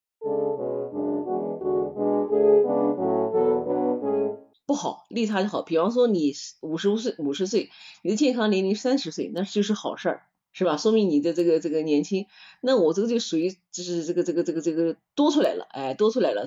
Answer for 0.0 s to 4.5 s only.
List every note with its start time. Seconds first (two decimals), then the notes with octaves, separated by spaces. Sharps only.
0.22 C#3 G#3 D4 A4
0.57 B2 G#3 C#4
0.91 F#2 C#3 G#3 D4
1.25 F#2 E3 G#3 B3 D4 F#4
1.60 E2 D3 G#3 D4 F#4
1.94 B2 G#3 D4
2.28 D2 D3 A3 D4 G#4
2.63 C#3 G#3 B3 D4
2.97 A2 F#3 C#4
3.31 E2 B2 F#3 B3 A4
3.66 B2 F#3 B3 D4
4.00 A2 G#3 C#4 G#4